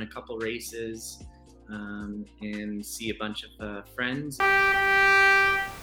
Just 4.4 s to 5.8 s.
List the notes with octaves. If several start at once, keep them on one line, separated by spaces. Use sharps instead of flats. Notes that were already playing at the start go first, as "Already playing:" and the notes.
Already playing: G4
G4